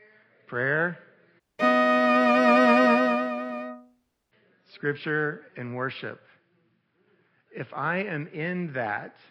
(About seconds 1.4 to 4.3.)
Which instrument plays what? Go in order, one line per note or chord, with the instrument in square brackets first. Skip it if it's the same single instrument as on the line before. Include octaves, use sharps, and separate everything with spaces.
[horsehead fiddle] B3 D#5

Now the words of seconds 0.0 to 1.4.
Prayer, Prayer